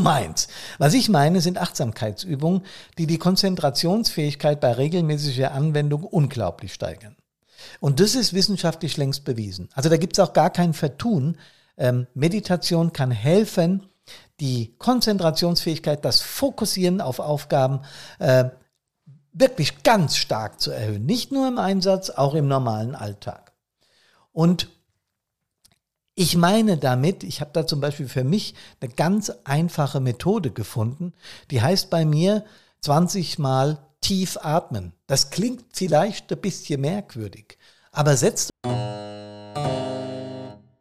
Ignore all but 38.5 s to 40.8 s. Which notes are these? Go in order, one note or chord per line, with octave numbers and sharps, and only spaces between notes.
B2
G#2
D3
G#2 C3